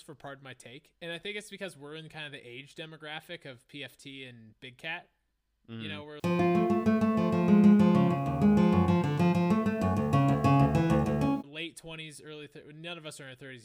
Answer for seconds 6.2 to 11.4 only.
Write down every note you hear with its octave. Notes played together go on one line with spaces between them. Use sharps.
F3
F4
A3
A3
A3
A3
F3
F3
G#3
G#3
F3
C#3
C#3
D#2
G#3
F3
F#2
F3
D3
F3
F3
A3
A3
F#2
D2
C#3
D2
C#3
D2
E3
D2
D2
C#4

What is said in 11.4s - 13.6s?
late 20s, early thir- none of us are in our 30s